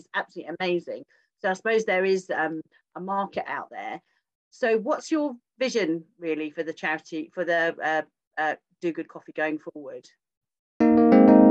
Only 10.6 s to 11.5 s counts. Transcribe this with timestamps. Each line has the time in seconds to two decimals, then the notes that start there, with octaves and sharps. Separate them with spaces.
10.80 A#3 D#4
10.97 A#3
11.12 G#3 C4
11.28 A#3 D#4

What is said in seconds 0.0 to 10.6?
is absolutely amazing. So I suppose there is um, a market out there. So what's your vision really for the charity for the uh, uh, Do Good Coffee going forward?